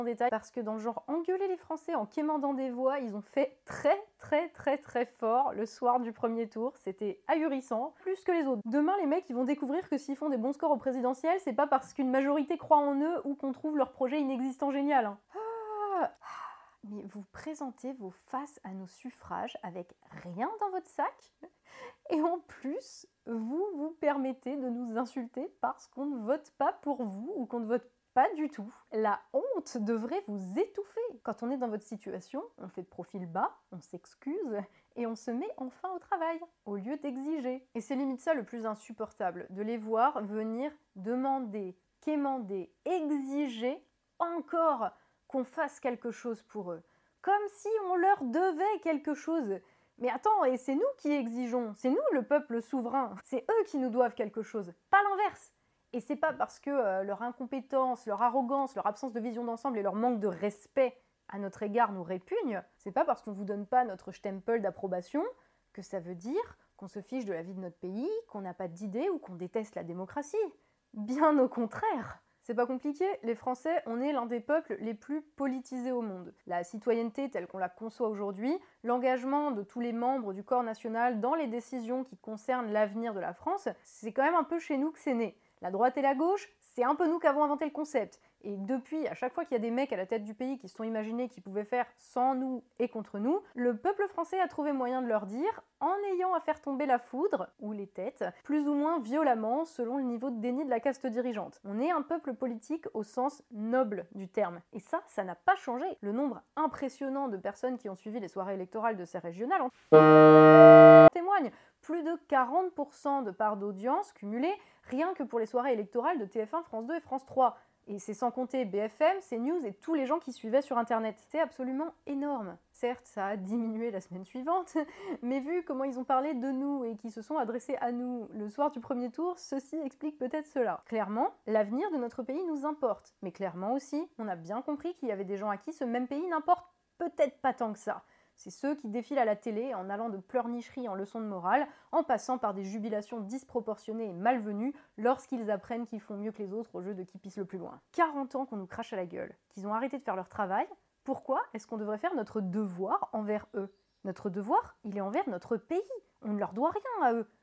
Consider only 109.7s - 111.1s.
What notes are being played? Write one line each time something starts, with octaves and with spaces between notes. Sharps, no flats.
D#3 D#5
D#5
D#5
E5